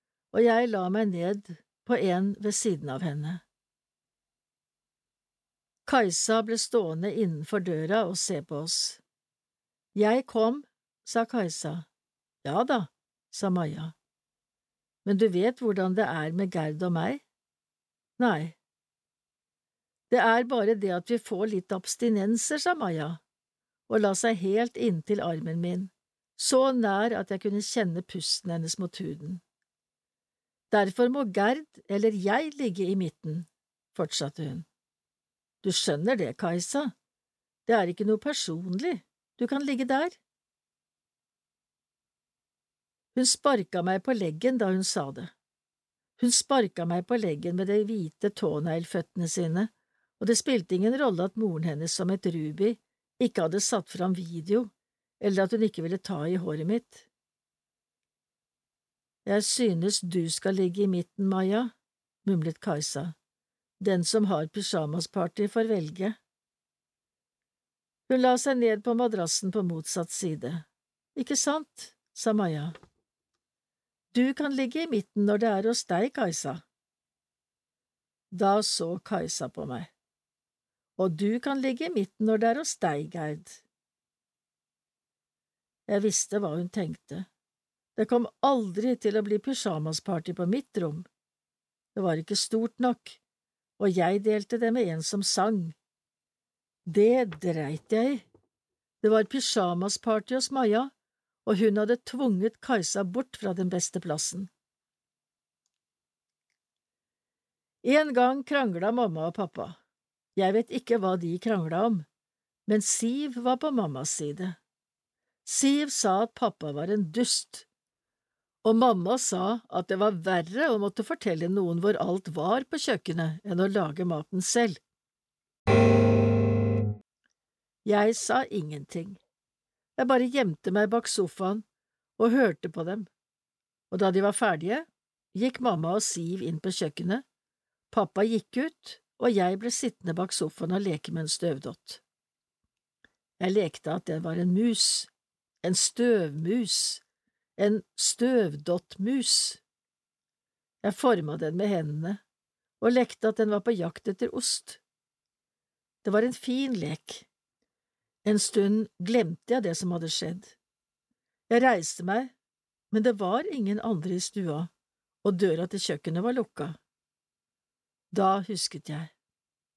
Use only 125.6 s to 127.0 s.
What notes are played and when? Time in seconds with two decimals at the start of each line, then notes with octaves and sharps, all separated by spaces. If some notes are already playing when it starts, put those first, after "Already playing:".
125.67 D#2 G#2 C3 D#3